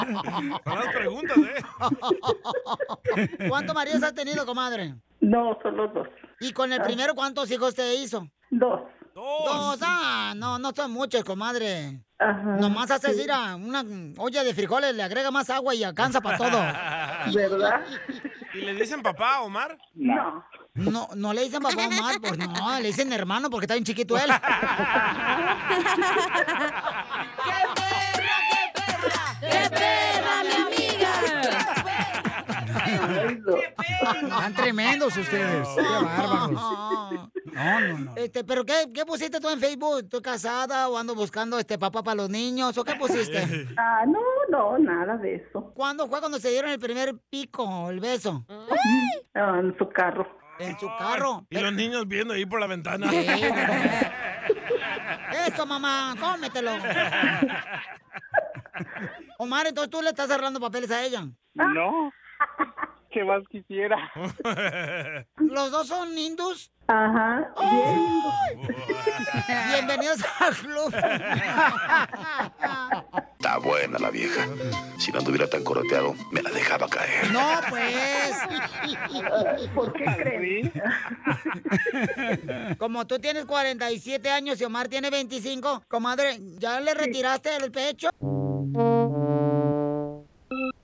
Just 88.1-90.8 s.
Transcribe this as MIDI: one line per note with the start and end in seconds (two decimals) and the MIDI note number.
88.23 88.62 43
88.23 89.71 49
88.76 89.04 58
89.11 90.22 50
90.51 90.70 60
90.51 90.70 88